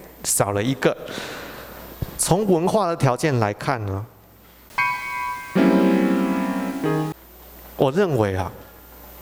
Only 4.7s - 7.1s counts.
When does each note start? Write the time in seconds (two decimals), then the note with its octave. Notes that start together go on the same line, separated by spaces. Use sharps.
4.78 B5 C#6 G6 C7 C#7 D#7
5.55 F#3 G3 A#3 C4 C#4 E4
6.84 D#3 G#4